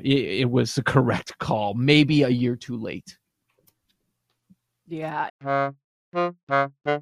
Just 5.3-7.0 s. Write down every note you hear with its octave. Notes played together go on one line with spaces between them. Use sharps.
C#3
F3
C#3
D3